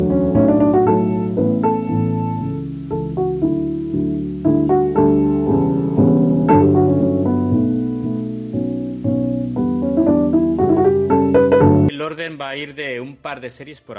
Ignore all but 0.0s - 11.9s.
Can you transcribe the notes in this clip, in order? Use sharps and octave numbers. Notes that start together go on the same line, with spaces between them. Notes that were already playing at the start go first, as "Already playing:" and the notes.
Already playing: E1 D2 D3 F#3
C#4
B1 A2 F#3 C#4
D4
D4
F#4
B1 A2 F#3 A4
A1 A2 E3 B3 B4
A4
A1 A2 E3 B3
C#2 C#3 E3
C#2 C#3 E3 A4
F#4
D2 D3 F#3 E4
D2 D3 F#3
D2 D3 G3 E4
F#4
D2 D3 G3 A4
E1 E2 C#3 G3 B3
E1 E2 C#3 G3 B3
G1 G2 D3 F#3 A4
G4
F#4
C#4
G1 G2 D3 F#3 C#4
B3
B1 B2 A3
B1 B2 A3
B1 B2 F#3 B3 C#4
B1 B2 F#3 B3 C#4
E2 D3 G3 B3
C#4
E4
E2 D3 G3 B3 D4
E4
F#2 C#3 G3 F#4
E4
F#4
G4
F#2 C#3 G3 A4
B4
B4
G1 G2 F#3 A3 A4